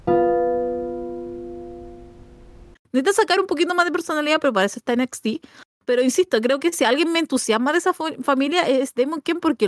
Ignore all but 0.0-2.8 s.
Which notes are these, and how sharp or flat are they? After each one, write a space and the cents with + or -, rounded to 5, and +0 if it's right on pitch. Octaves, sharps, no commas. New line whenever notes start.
B3 +0 F4 +0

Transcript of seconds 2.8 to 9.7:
Necesita sacar un poquito más de personalidad, pero para eso está NXT. Pero insisto, creo que si alguien me entusiasma de esa familia es Damon Kemp porque